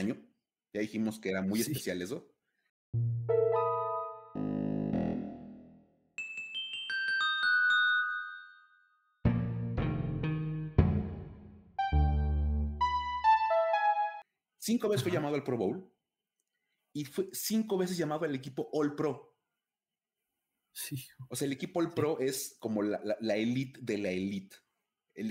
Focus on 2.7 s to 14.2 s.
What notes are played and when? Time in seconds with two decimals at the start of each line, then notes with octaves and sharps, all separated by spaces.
2.94 A#2
3.29 A4 A#4 E5
3.52 E5 A5 B5 D#6
4.35 G#1
4.93 E1
6.18 E7
6.37 E7
6.55 G7
6.73 F7
6.90 G6
7.08 G6
7.21 D#6
7.43 F#6
7.70 D#6
9.25 A#2 F3 G#3 A#3
9.77 F1 G2 B2 D#3
10.23 D#3
10.78 F2 D3 G#3
11.79 G5
11.92 D2
12.81 B5
13.24 A5
13.50 E5
13.73 G#5